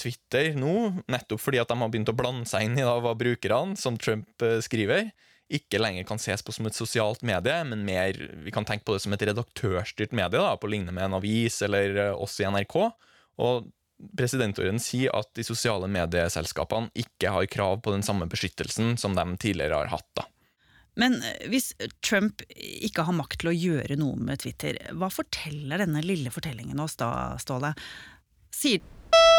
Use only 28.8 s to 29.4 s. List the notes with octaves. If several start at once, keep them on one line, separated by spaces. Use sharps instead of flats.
E5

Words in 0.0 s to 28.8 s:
Twitter nå, nettopp fordi at de har begynt å blande seg inn i hva brukerne, som Trump skriver, ikke lenger kan ses på som et sosialt medie, men mer vi kan tenke på det som et redaktørstyrt medie, da, på lignende med en avis eller eh, oss i NRK. Og Presidentorden sier at de sosiale medieselskapene ikke har krav på den samme beskyttelsen som de tidligere har hatt. da. Men eh, hvis Trump ikke har makt til å gjøre noe med Twitter, hva forteller denne lille fortellingen oss da, Ståle? Sier